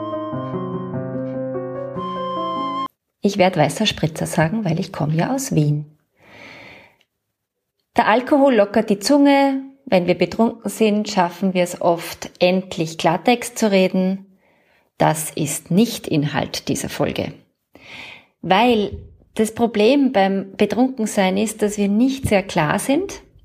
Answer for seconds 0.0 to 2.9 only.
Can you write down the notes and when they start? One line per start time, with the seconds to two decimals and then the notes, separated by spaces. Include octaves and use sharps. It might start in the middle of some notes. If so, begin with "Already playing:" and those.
Already playing: A2 D#4 C6
0.12 D#4
0.32 C3
0.53 F#3
0.73 F#3
0.93 C3
1.13 C4
1.34 C4
1.54 F#4
1.75 C#5
1.96 F#3 C6
2.16 C5
2.36 E4
2.56 C#4